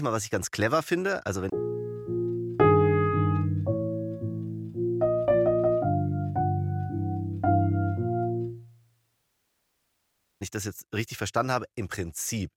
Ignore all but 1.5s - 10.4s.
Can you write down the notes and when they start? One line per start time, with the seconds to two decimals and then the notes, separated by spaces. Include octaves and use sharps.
1.52 A#2 F3 G#4
2.06 A#2 F3
2.59 G2 D#3 G#4
3.13 G2 D#3
3.66 A2 E3 C#5
4.21 A2 E3
4.74 A#2 F3
5.01 D#5
5.28 A#2 F3 D5
5.46 D#5
5.64 D#5
5.81 G2 D3 F3 F5
6.36 G2 D3 F3 F#5
6.89 G2 E3
7.43 G2 E3 F5
7.97 A#2 F3